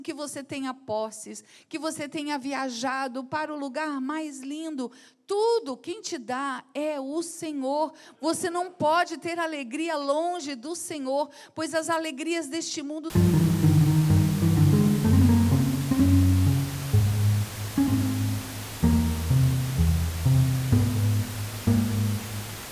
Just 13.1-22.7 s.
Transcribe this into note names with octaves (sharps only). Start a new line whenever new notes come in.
G2 F3
D#3
E3
D3 D#3
D3
D#3
G2 D#3
E3
D3
G#3
F#2 A3
C4
B3
A#3
C#3 C4
C4
F#2 C#4
C#3
G#2
C#4
G#2 C4
E2 A#3
C3
E2
C3
G#2 B3
G#2 A#3